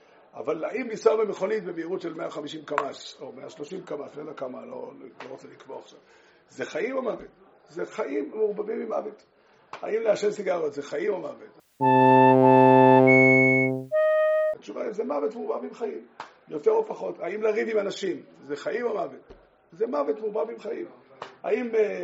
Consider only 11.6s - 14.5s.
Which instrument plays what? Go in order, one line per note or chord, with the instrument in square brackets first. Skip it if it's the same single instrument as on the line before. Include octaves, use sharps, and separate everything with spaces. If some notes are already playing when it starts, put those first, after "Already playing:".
[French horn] C3 [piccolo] A5
[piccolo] A5
C#7
D#5